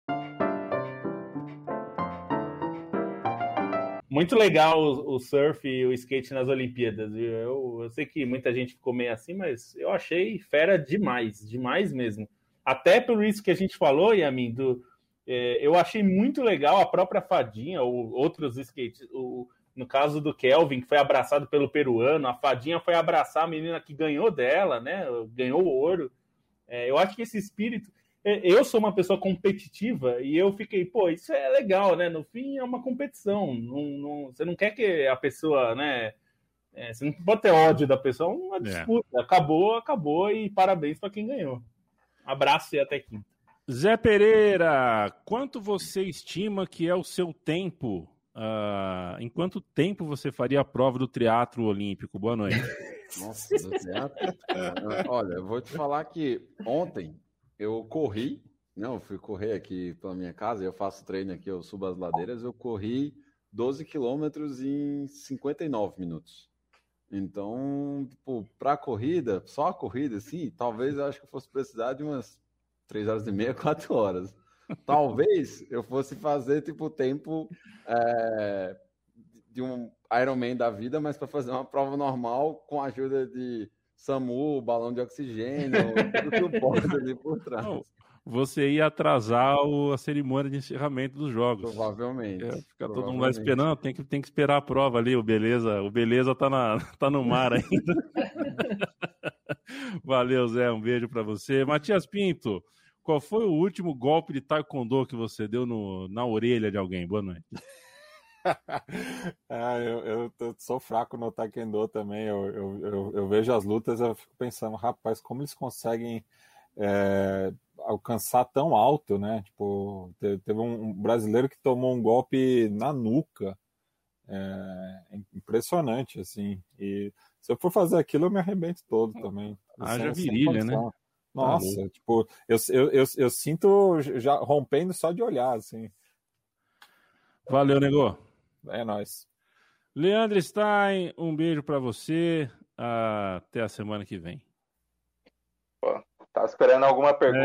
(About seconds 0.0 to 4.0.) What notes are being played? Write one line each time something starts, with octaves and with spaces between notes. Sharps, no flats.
D3 F5
G3 D4 F4 E5
C3 D5
E3 G3
D3
A3 C4 F4
F2 C6
D3 A3 E4 A#5
E3 A#5
G3 A#3 E4
A#2 G5
F5
G3 D4 G5
E5